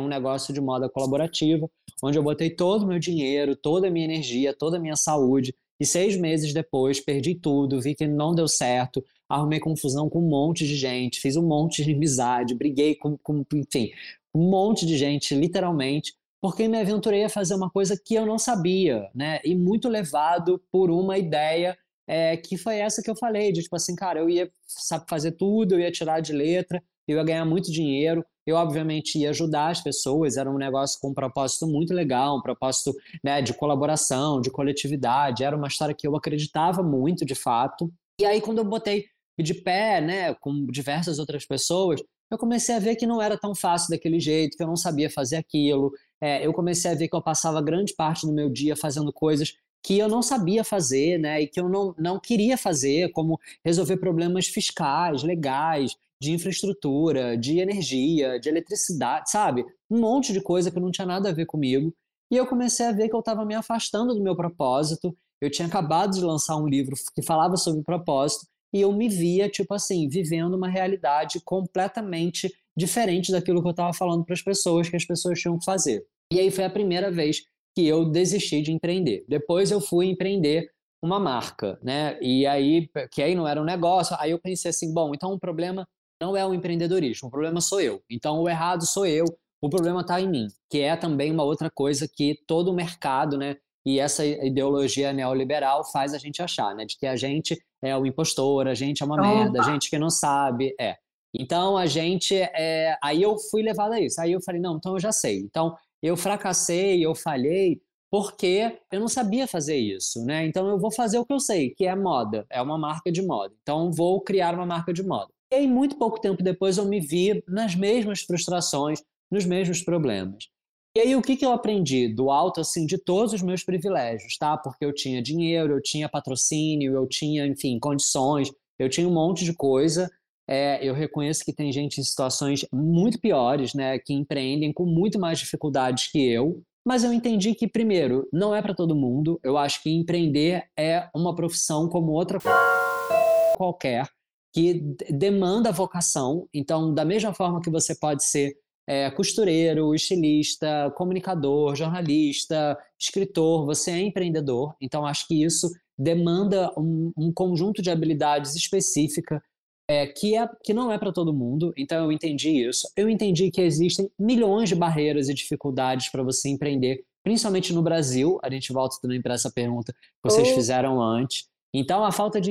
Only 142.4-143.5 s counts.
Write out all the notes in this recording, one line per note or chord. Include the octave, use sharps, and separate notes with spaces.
A#4 C#5 F#5 C6 F6
E5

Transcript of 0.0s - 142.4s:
um negócio de moda colaborativa, onde eu botei todo o meu dinheiro, toda a minha energia, toda a minha saúde, e seis meses depois perdi tudo, vi que não deu certo, arrumei confusão com um monte de gente, fiz um monte de amizade, briguei com, com enfim, um monte de gente, literalmente, porque me aventurei a fazer uma coisa que eu não sabia, né? E muito levado por uma ideia é, que foi essa que eu falei, de tipo assim, cara, eu ia sabe, fazer tudo, eu ia tirar de letra, eu ia ganhar muito dinheiro, eu obviamente ia ajudar as pessoas, era um negócio com um propósito muito legal, um propósito né, de colaboração, de coletividade, era uma história que eu acreditava muito de fato. E aí quando eu botei de pé, né, com diversas outras pessoas, eu comecei a ver que não era tão fácil daquele jeito, que eu não sabia fazer aquilo. É, eu comecei a ver que eu passava grande parte do meu dia fazendo coisas que eu não sabia fazer, né, e que eu não, não queria fazer, como resolver problemas fiscais, legais, de infraestrutura, de energia, de eletricidade, sabe? Um monte de coisa que não tinha nada a ver comigo. E eu comecei a ver que eu estava me afastando do meu propósito. Eu tinha acabado de lançar um livro que falava sobre propósito e eu me via, tipo assim, vivendo uma realidade completamente diferente daquilo que eu estava falando para as pessoas, que as pessoas tinham que fazer. E aí foi a primeira vez que eu desisti de empreender. Depois eu fui empreender uma marca, né? E aí, que aí não era um negócio, aí eu pensei assim, bom, então o problema não é o empreendedorismo, o problema sou eu. Então o errado sou eu, o problema está em mim, que é também uma outra coisa que todo o mercado, né? E essa ideologia neoliberal faz a gente achar, né? De que a gente é o impostor, a gente é uma Opa. merda, a gente que não sabe, é. Então a gente, é... aí eu fui levado a isso. Aí eu falei, não, então eu já sei. Então eu fracassei, eu falhei, porque eu não sabia fazer isso, né? Então eu vou fazer o que eu sei, que é moda, é uma marca de moda. Então vou criar uma marca de moda. E aí, muito pouco tempo depois, eu me vi nas mesmas frustrações, nos mesmos problemas. E aí, o que, que eu aprendi? Do alto, assim, de todos os meus privilégios, tá? Porque eu tinha dinheiro, eu tinha patrocínio, eu tinha, enfim, condições, eu tinha um monte de coisa. É, eu reconheço que tem gente em situações muito piores, né? Que empreendem com muito mais dificuldades que eu. Mas eu entendi que, primeiro, não é para todo mundo. Eu acho que empreender é uma profissão como outra